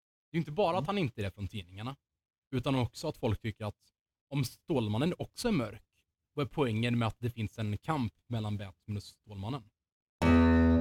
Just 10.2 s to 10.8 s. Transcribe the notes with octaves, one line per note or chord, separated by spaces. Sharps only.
E2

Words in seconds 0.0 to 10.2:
Det är inte bara att han inte är från tidningarna, utan också att folk tycker att om Stålmannen också är mörk, vad är poängen med att det finns en kamp mellan Batman och Stålmannen?